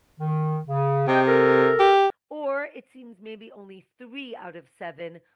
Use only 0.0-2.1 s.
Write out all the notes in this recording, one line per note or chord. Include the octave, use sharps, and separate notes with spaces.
D#3
C#3
C3 G#4 D#5 G5
A4 A#4
G4